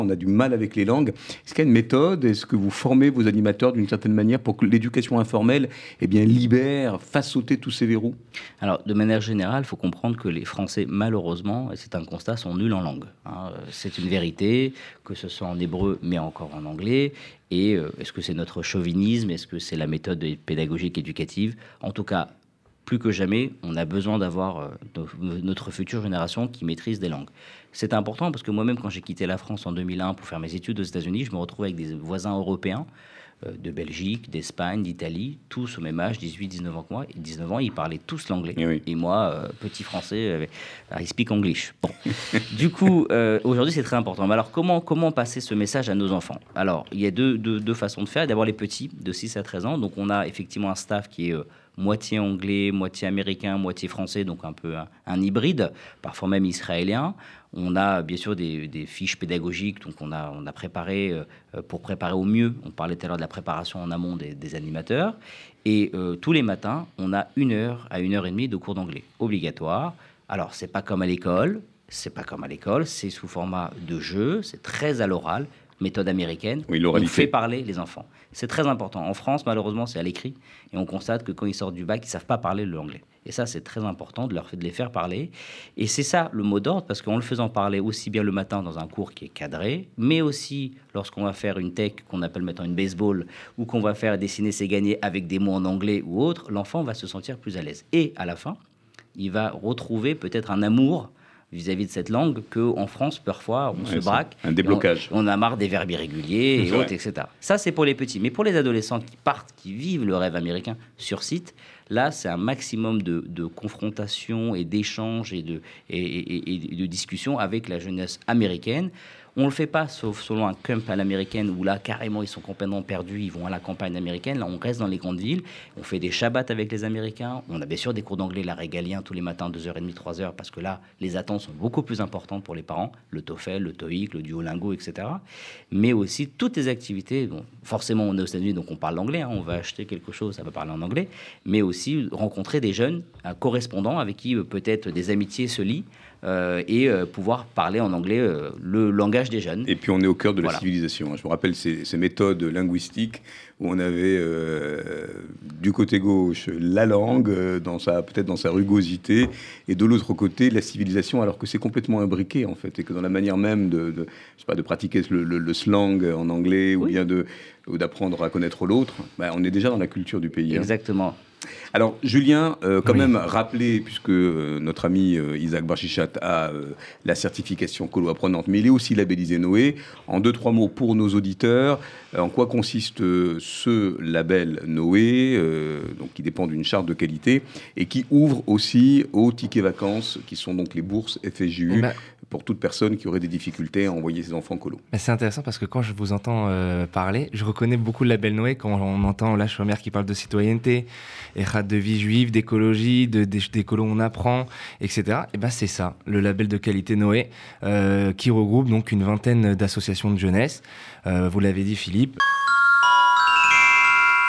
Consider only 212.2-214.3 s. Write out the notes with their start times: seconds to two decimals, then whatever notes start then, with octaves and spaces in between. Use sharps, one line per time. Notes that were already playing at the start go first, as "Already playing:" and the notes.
Already playing: C#6 G#6
212.48 F6
212.83 B5
213.17 E6 G6
213.27 F7
213.36 E7
213.44 D#7
213.50 C#6 C7 D7
213.84 F6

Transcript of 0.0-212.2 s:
On a du mal avec les langues. Est-ce qu'il y a une méthode? Est-ce que vous formez vos animateurs d'une certaine manière pour que l'éducation informelle, eh bien, libère, fasse sauter tous ces verrous? Alors, de manière générale, il faut comprendre que les Français, malheureusement, et c'est un constat, sont nuls en langue. Hein. C'est une vérité, que ce soit en hébreu, mais encore en anglais. Et euh, est-ce que c'est notre chauvinisme? Est-ce que c'est la méthode pédagogique éducative? En tout cas, plus que jamais, on a besoin d'avoir euh, notre future génération qui maîtrise des langues. C'est important parce que moi-même, quand j'ai quitté la France en 2001 pour faire mes études aux États-Unis, je me retrouvais avec des voisins européens euh, de Belgique, d'Espagne, d'Italie, tous au même âge, 18-19 ans que moi. Et 19 ans, ils parlaient tous l'anglais. Et, moi, euh, petit français, euh, I speak English. Bon. du coup, aujourd'hui, c'est très important. Mais alors, comment, comment passer ce message à nos enfants? Alors, il y a deux, deux, deux façons de faire. D'abord, les petits, de 6 à 13 ans. Donc, on a effectivement un staff qui est moitié anglais, moitié américain, moitié français, donc un peu un, hybride, parfois même israélien. On a bien sûr des, fiches pédagogiques, donc on a, on a préparé euh, pour préparer au mieux. On parlait tout à l'heure de la préparation en amont des, animateurs. Et euh, tous les matins, on a une heure à une heure et demie de cours d'anglais obligatoire. Alors, c'est pas comme à l'école, c'est pas comme à l'école, c'est sous format de jeu, c'est très à l'oral, méthode américaine. Oui, on fait parler les enfants. C'est très important. En France, malheureusement, c'est à l'écrit. Et on constate que quand ils sortent du bac, ils ne savent pas parler le anglais. Et ça, c'est très important de, leur, de les faire parler. Et c'est ça le mot d'ordre, parce qu'en le faisant parler aussi bien le matin dans un cours qui est cadré, mais aussi lorsqu'on va faire une tech qu'on appelle maintenant une baseball, ou qu'on va faire dessiner ses gagnés avec des mots en anglais ou autre, l'enfant va se sentir plus à l'aise. Et à la fin, il va retrouver peut-être un amour vis-à-vis de cette langue qu'en France, parfois, on se braque. Un déblocage. On, a marre des verbes irréguliers et autres, etc. Ça, c'est pour les petits. Mais pour les adolescents qui partent, qui vivent le rêve américain sur site, là, c'est un maximum de, de confrontation et d'échanges et de, et, et, de discussions avec la jeunesse américaine. On le fait pas, sauf selon un camp à l'américaine où là, carrément, ils sont complètement perdus, ils vont à la campagne américaine. Là, on reste dans les grandes villes, on fait des shabbats avec les Américains. On a bien sûr des cours d'anglais, la régalien, tous les matins, 2h30, 3h, parce que là, les attentes sont beaucoup plus importantes pour les parents. Le TOEFL, le TOEIC, le Duolingo, etc. Mais aussi toutes les activités. Forcément, on est aux États-Unis, donc on parle anglais. Hein. on va acheter quelque chose, ça va parler en anglais. Mais aussi rencontrer des jeunes, un correspondant avec qui euh, peut-être des amitiés se lient. Euh, et euh, pouvoir parler en anglais euh, le langage des jeunes. Et puis on est au cœur de la civilisation. Je me rappelle ces, méthodes linguistiques où on avait du côté gauche la langue, dans sa peut-être dans sa rugosité, et de l'autre côté la civilisation, alors que c'est complètement imbriqué en fait, et que dans la manière même de, de je sais pas, de pratiquer le, slang en anglais ou bien de d'apprendre à connaître l'autre, bah, on est déjà dans la culture du pays. Hein. Alors, Julien, euh, quand même rappeler, puisque euh, notre ami euh, Isaac Barchichat a la certification colo apprenante, mais il est aussi labellisé Noé. En deux, trois mots pour nos auditeurs, en quoi consiste ce label Noé, donc qui dépend d'une charte de qualité, et qui ouvre aussi aux tickets vacances, qui sont donc les bourses FSJU, pour toute personne qui aurait des difficultés à envoyer ses enfants colo. C'est intéressant parce que quand je vous entends parler, je reconnais beaucoup le label Noé quand on entend la chômère qui parle de citoyenneté, et de vie juive, d'écologie, de, des, colons on apprend, etc. Et ben c'est ça, le label de qualité Noé, euh, qui regroupe donc une vingtaine d'associations de jeunesse. Euh, vous l'avez dit Philippe.